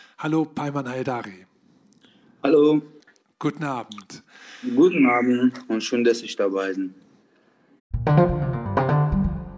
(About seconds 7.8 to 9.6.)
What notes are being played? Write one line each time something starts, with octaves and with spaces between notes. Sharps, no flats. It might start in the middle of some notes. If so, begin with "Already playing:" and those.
A#2
D3
F3
D3
C3
A#2
G2
C3
D3
G3
F3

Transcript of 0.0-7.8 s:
Hallo Payman Haidari. Hallo. Guten Abend. Guten Abend und schön, dass ich dabei bin.